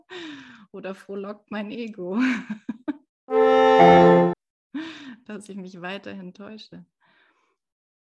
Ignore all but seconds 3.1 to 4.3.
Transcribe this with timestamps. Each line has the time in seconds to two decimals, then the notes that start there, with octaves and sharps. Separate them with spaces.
3.31 C4 A4
3.79 C#3 E3 F3 F5 G5 A5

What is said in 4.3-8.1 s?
dass ich mich weiterhin täusche?